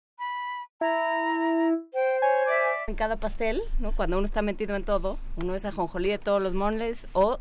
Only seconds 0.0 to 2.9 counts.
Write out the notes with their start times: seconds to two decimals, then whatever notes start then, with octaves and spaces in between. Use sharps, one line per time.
0.19 B5
0.81 E4 A#5
1.94 C5 G5
2.22 C#5 G#5
2.47 D5 E5 D6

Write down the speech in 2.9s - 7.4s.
en cada pastel, ¿no? Cuando uno está metido en todo, uno es ajonjolí de todos los moles o